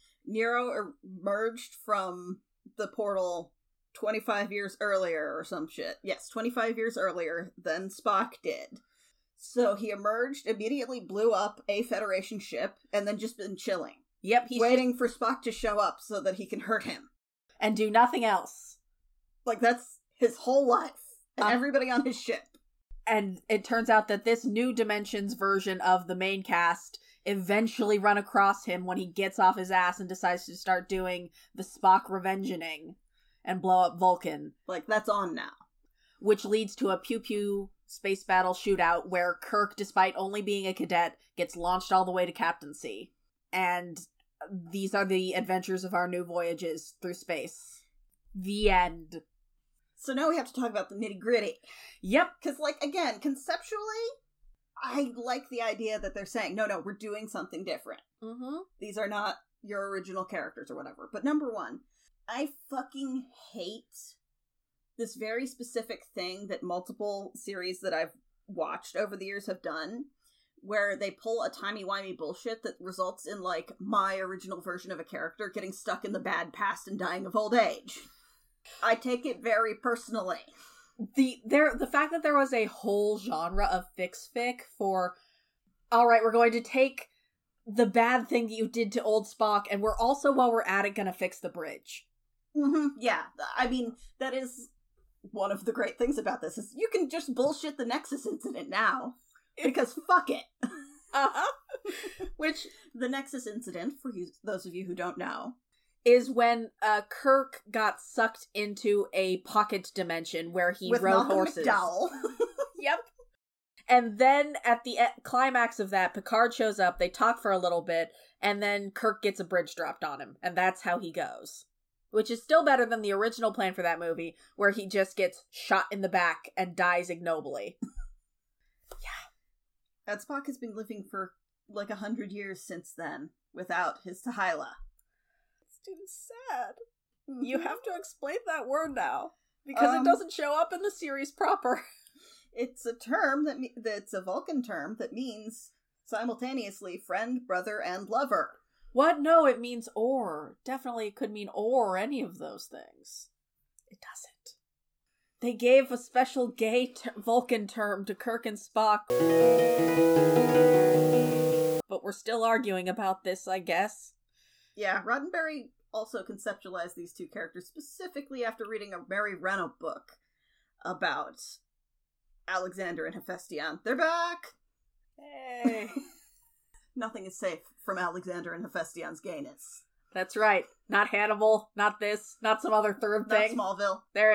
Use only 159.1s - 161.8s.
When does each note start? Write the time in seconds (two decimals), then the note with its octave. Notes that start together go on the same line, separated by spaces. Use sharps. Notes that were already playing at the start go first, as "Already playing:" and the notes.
Already playing: B2 C#5
159.20 E3
159.29 D#5
159.40 A#3
159.58 A#3 D#5
159.78 E3
159.88 B4
159.97 E3
160.16 D#3 G#4
160.36 B3 A#4
160.49 C#5
160.54 D#3 B4
160.74 F#3
160.94 D#3
161.13 B3
161.31 D#3
161.52 D#3